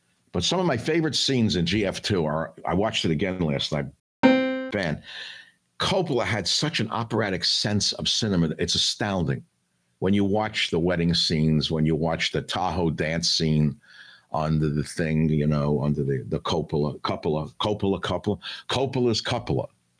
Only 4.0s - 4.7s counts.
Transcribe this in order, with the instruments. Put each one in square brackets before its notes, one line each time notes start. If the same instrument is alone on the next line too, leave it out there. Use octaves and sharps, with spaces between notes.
[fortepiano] C4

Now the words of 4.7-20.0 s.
Ben, Coppola had such an operatic sense of cinema. It's astounding. When you watch the wedding scenes, when you watch the Tahoe dance scene under the thing, you know, under the, the Coppola, Coppola, Coppola, Coppola, Coppola's Coppola.